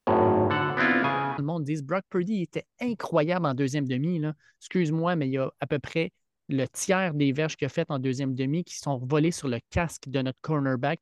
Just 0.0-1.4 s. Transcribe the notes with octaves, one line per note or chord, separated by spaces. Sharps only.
G#1 F#2 A2
D3 A4 F#5
B3 C4 D4 E4 F4
C#3 G#5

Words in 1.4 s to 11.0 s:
le monde dit Brock Purdy était incroyable en deuxième demi, excuse-moi, mais il y a à peu près le tiers des verges qu'il a faites en deuxième demi qui sont volées sur le casque de notre cornerback